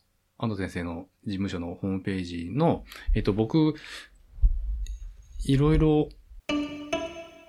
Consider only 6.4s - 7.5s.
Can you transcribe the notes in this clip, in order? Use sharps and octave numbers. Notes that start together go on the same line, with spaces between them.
D4
E4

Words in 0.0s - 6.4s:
安藤先生の事務所のホームページの、えっ、と、僕、いろいろ、